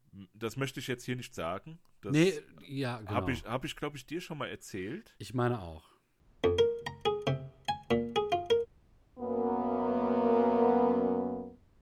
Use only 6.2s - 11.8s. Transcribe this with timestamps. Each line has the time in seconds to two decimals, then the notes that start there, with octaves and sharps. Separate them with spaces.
6.44 F2
6.59 A#4
6.87 A#5
7.06 G#4
7.27 C3
7.69 G#5
7.91 A#2
8.16 G#4
8.32 F4
8.50 A#4
9.19 F#2 A#3 B3